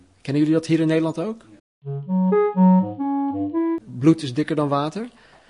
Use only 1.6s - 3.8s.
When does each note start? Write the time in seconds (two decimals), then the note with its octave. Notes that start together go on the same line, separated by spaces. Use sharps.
1.84 C#3
2.06 F#3
2.32 G#4
2.56 F#3
2.81 G#2
2.98 C#4
3.32 G2
3.53 E4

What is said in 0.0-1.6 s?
Kennen jullie dat hier in Nederland ook?